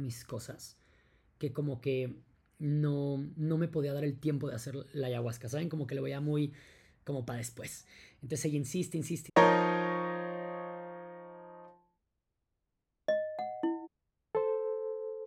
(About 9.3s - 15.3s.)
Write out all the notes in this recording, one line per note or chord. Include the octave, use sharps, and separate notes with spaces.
F3 D#4 A#4 C#5 D#5
D#5
F#5
E4
A4 C5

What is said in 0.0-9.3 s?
mis cosas, que como que no, no me podía dar el tiempo de hacer la ayahuasca, ¿saben? Como que lo veía muy como para después. Entonces ella insiste, insiste,